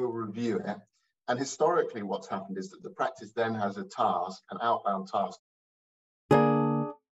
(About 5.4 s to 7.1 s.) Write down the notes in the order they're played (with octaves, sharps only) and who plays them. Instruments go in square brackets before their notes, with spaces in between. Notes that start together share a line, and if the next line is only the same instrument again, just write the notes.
[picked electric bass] D3 A#3 [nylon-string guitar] D4 G#4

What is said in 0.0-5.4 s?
will review it and historically, what's happened is that the practice then has a task, an outbound task